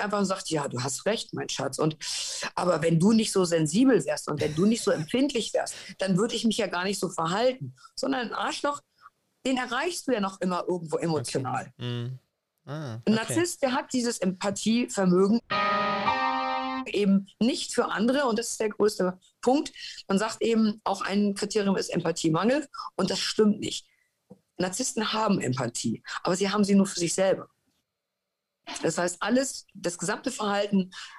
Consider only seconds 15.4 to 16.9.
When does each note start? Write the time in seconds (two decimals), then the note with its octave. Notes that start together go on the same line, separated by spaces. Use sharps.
15.51 G3 G#3 D#5
16.06 C4 A5 A#5 D6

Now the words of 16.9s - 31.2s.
eben nicht für andere und das ist der größte Punkt. Man sagt eben, auch ein Kriterium ist Empathiemangel und das stimmt nicht. Narzissten haben Empathie, aber sie haben sie nur für sich selber. Das heißt, alles, das gesamte Verhalten,